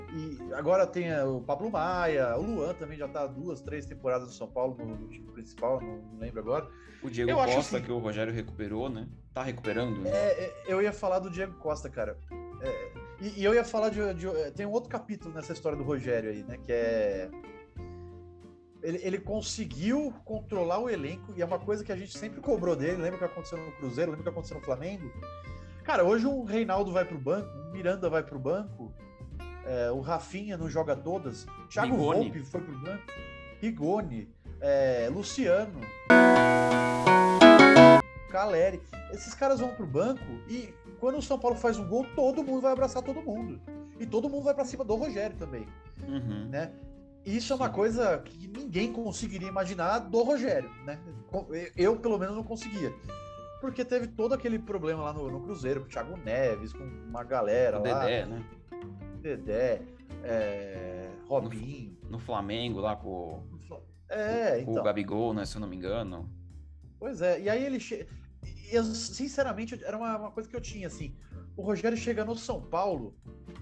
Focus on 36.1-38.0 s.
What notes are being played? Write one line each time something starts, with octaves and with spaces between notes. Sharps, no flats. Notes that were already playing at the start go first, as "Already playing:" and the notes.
Already playing: F#3 B3 E4
B2
B2
F#3
G#3 B3 E4
C#4 F#4
C#3 B3 E4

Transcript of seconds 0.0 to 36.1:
E agora tem eh, o Pablo Maia, o Luan também já está duas, três temporadas no São Paulo, no, no time principal, não, não, lembro agora. O Diego eu Costa, assim, que o Rogério recuperou, né? Tá recuperando? Né? É, é, eu ia falar do Diego Costa, cara. É, e, e, eu ia falar de, de, eh, Tem um outro capítulo nessa história do Rogério aí, né? Que é. Ele, ele, conseguiu controlar o elenco, e é uma coisa que a gente sempre cobrou dele. Lembra o que aconteceu no Cruzeiro? Lembra o que aconteceu no Flamengo? Cara, hoje um Reinaldo vai pro banco, um Miranda vai pro banco, é, o Rafinha não joga todas. Thiago Rigoni. Volpe foi pro banco. Rigoni, é, Luciano,